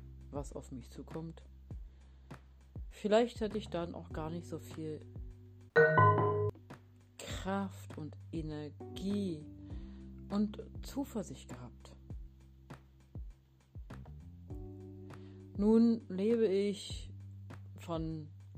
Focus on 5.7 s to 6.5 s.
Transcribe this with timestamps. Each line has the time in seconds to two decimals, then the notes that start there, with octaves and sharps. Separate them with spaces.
5.76 D#3 A#4
5.98 G#2
6.18 G#2